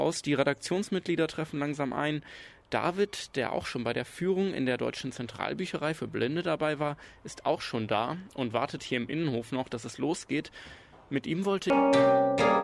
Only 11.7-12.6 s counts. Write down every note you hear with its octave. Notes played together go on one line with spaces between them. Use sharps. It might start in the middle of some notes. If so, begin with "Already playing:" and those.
Already playing: G3 A#3 C#4
C3 G4
G3 A#3 G#4